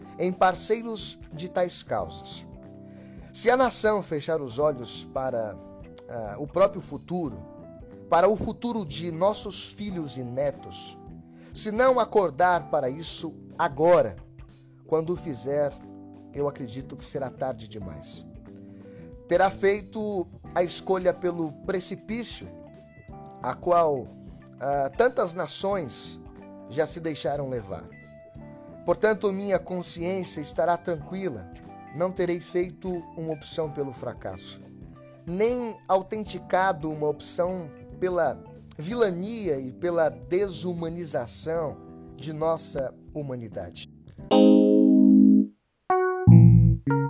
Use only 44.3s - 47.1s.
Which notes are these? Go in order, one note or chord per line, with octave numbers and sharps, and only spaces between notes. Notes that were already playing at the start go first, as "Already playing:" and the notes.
G#3 C4 D#4
F#4 F#5
A#1 E3
C#3 A#4